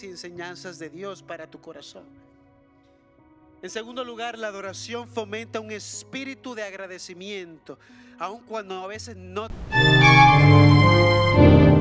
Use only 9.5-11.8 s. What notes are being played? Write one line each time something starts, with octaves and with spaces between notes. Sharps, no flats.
C3 D#3 A5 A6
G#5 C#6 D6
G#2 D3 C6
F3
F1 B2 D#3 D4